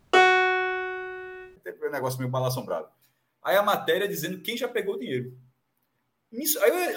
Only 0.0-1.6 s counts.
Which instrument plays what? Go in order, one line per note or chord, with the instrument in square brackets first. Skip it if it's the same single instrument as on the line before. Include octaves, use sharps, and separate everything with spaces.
[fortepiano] F#4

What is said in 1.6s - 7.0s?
teve um negócio meio mal assombrado. Aí a matéria dizendo quem já pegou o dinheiro. Isso, aí,